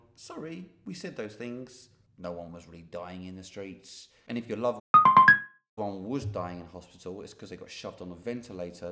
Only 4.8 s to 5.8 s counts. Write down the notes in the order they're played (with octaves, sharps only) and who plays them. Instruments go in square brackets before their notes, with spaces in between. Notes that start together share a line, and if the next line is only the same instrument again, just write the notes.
[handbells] D#6
C6
C6
G#6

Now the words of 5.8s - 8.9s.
one was dying in hospital, it's because they got shoved on a ventilator